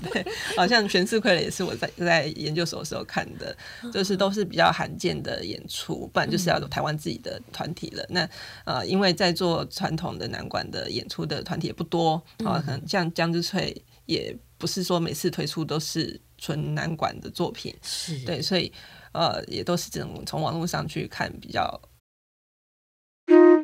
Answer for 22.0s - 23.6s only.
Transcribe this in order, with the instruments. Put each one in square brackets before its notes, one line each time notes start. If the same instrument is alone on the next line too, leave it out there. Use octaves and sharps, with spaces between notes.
[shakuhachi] D#4 [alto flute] F4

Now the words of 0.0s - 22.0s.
对，好像《全是傀儡》也是我在在研究所的时候看的，就是都是比较罕见的演出，不然就是要有台湾自己的团体了。那呃，因为在做传统的南管的演出的团体也不多啊，可能像江之翠也。不是说每次推出都是纯男管的作品，是对，所以呃，也都是这种从网络上去看比较